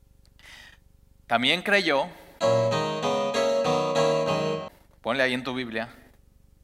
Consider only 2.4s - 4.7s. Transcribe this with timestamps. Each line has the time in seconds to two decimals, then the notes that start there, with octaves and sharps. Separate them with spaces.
2.41 A#2 F#3 C#4 E4
2.71 D#3 G#3 D#4
3.03 C#3 G#3 B3
3.34 A#3 C#4 G#4 C#5 E5
3.65 D#3 F#3 B3
3.95 D#3 A#3 C#4 E4
4.26 F#2 D#3 G#3